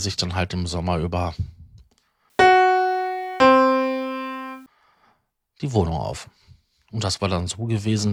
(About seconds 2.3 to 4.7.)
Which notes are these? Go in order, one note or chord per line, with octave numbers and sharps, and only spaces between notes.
F#4
C4